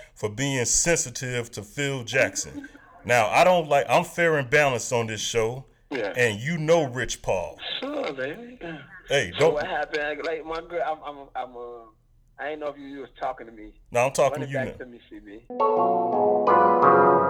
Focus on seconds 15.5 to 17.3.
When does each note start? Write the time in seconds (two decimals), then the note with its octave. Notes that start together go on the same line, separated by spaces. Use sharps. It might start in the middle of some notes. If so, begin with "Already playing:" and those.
Already playing: B3
15.60 A4 C#5
15.77 B2 F#3 C#4 F4
16.12 G#2 G#3 B3
16.47 G#2 F#3 B3 F4 B4 D5
16.82 F#2 C#3 F3